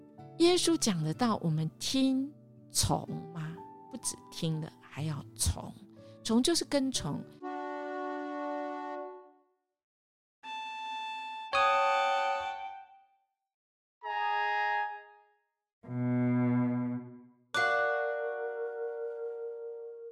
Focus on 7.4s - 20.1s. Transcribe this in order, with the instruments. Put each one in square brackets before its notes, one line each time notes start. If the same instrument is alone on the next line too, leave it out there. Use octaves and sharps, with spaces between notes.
[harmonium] D4 F#4
[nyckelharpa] A5
[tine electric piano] C#5 D#6 [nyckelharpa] F#5 A5 [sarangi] G5
[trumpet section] G#4 D#5 G#5 A#5
[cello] B2
[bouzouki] D4 F#4 [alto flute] A#4 [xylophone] F5 D6 [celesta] F#6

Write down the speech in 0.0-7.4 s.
耶稣讲的道，我们听从吗？不止听了，还要从。从就是跟从，